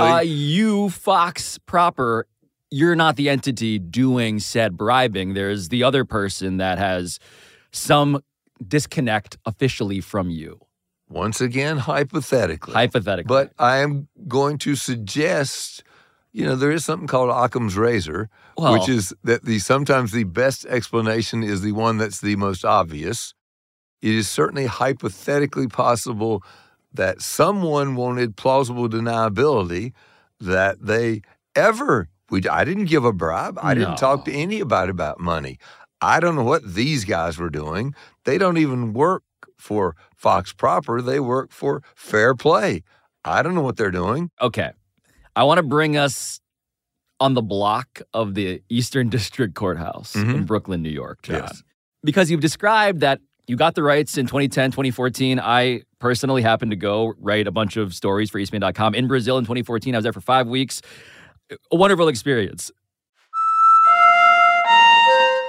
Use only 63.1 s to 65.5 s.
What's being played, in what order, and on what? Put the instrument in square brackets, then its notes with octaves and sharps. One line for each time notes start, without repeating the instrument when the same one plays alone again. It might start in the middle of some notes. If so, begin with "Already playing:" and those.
[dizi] E6
[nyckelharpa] F5
A#5
[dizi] C5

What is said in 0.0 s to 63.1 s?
Uh, you, Fox proper, you're not the entity doing said bribing. There's the other person that has some disconnect officially from you. Once again, hypothetically. Hypothetically. But I am going to suggest, you know, there is something called Occam's razor, Well- which is that the sometimes the best explanation is the one that's the most obvious. It is certainly hypothetically possible that someone wanted plausible deniability that they ever we I didn't give a bribe. I No. didn't talk to anybody about money. I don't know what these guys were doing. They don't even work for Fox proper. They work for Fair Play. I don't know what they're doing. Okay. I want to bring us on the block of the Eastern District Courthouse in Mhm. Brooklyn, New York, John. Yes. Because you've described that you got the rights in 2010, 2014. I personally happened to go write a bunch of stories for E ESPN.com in Brazil in 2014. I was there for five weeks. A wonderful experience.